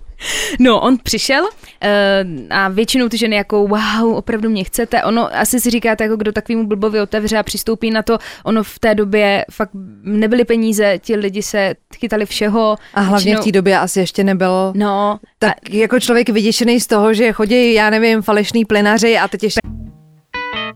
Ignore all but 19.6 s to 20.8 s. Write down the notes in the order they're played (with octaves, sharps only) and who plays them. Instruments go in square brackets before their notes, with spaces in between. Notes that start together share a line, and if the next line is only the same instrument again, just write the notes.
[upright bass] E1 A3
D#3
[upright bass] D4 [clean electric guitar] B4
[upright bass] A#1 [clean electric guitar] A3 D#5